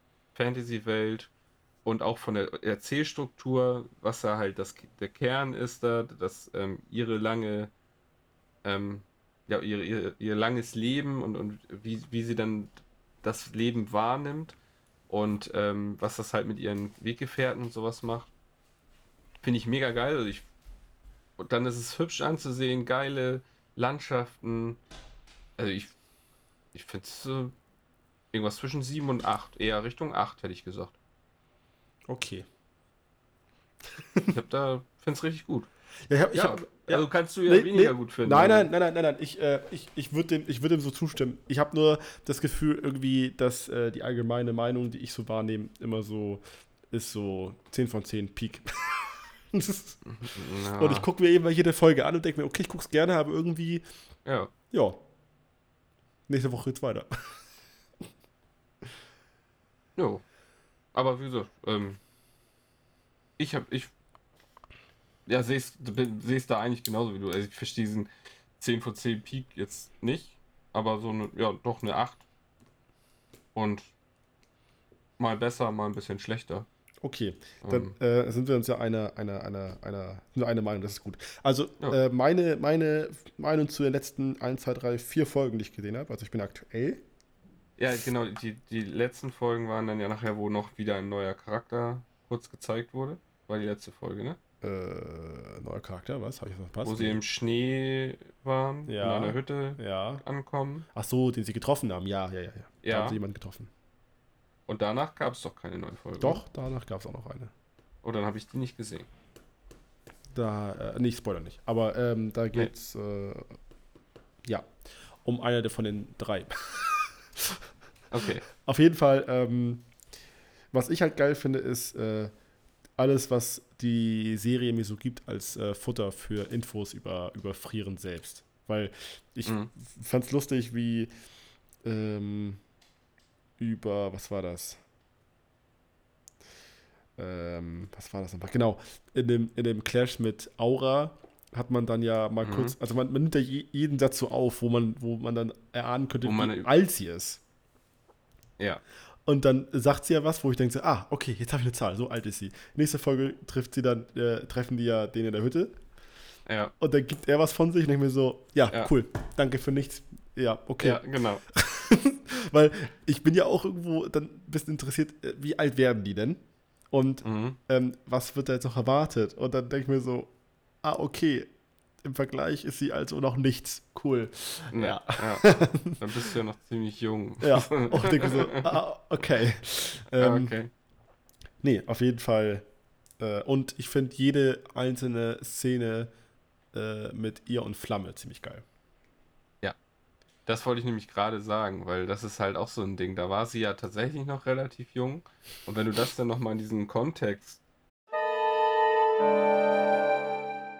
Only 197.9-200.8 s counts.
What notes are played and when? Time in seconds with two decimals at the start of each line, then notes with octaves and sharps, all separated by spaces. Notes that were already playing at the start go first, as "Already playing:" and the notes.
198.13 A#3 A4 D#5 A5 B5
199.20 C2 C#3 G#3 D4 G5